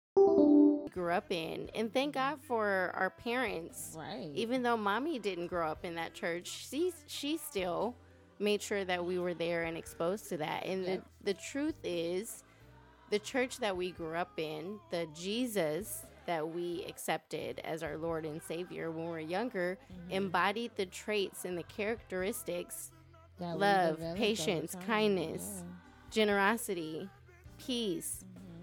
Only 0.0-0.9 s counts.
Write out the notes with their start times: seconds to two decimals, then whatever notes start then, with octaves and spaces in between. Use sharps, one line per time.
0.17 G4
0.27 E4
0.38 D4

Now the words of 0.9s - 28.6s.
grew up in, and thank mm-hmm. God for our parents. Right. Even though mommy didn't grow up in that church, she she still made sure that we were there and exposed to that. And Yep. the the truth is, the church that we grew up in, the Jesus that we accepted as our Lord and Savior when we were younger, Mm-hmm. embodied the traits and the characteristics That love, patience, kindness, Yeah. generosity, peace,